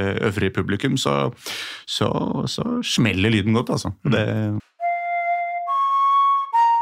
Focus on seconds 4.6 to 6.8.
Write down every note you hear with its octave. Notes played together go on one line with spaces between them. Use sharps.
F5
C#6
A#5